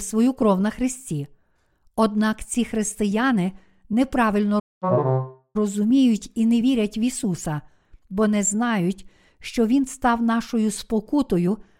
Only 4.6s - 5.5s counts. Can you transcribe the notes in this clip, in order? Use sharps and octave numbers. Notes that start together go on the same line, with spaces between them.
F#3
B2
D3
C3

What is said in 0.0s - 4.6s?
свою кров на Христі. Однак ці християни неправильно